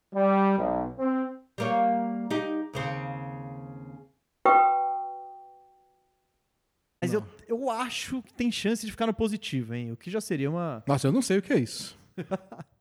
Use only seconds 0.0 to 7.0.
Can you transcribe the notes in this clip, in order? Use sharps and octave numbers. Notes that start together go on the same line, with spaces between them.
G3
B1
C4
G3 A#3 C#5
D#4 G4
D#2 C#3 C4
F#4 B4 G5 C#6 D#6